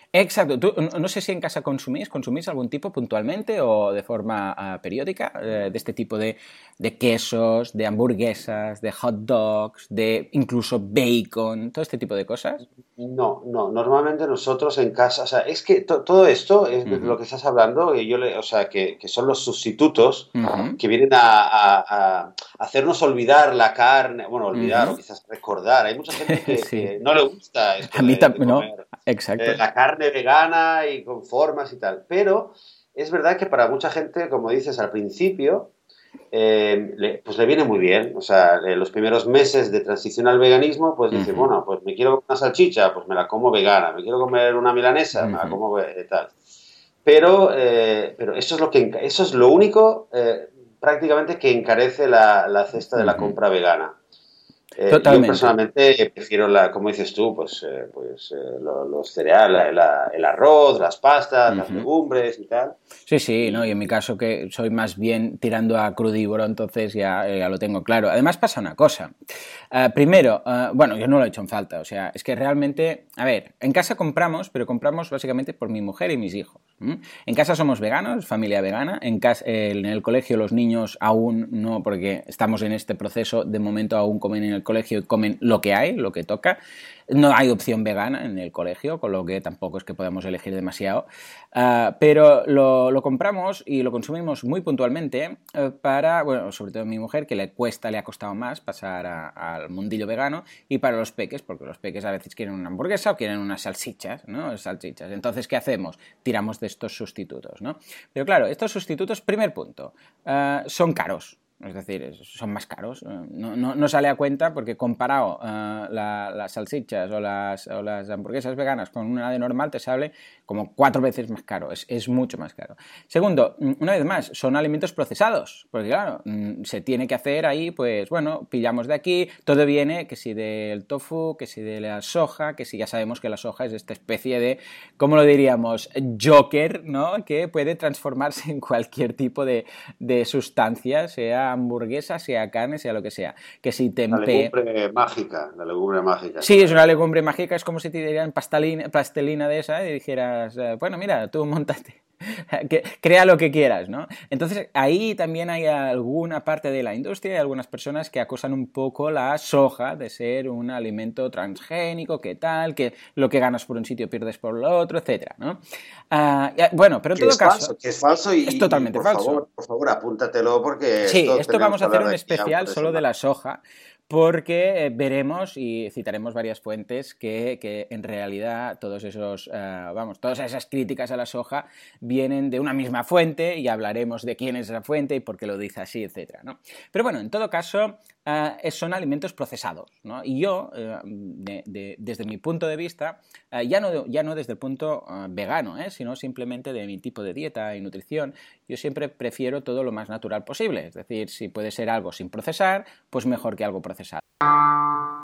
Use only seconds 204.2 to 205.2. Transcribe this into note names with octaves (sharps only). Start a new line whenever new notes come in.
D3